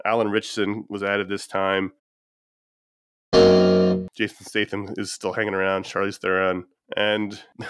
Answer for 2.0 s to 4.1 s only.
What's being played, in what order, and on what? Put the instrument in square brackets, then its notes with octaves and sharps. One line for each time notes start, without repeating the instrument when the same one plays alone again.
[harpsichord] F#2 A#3 C4 D#4 A#4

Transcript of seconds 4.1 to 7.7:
Jason Statham is still hanging around. Charlize Theron, and